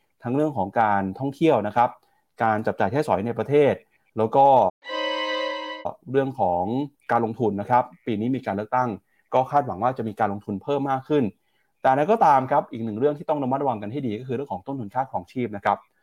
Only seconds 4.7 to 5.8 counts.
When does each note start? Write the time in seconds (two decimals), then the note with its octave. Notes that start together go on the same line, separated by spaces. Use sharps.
4.87 D#4 C5 C#5 B5 B6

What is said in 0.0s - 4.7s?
ทั้งเรื่องของการท่องเที่ยวนะครับการจับจ่ายใช้สอยในประเทศแล้วก็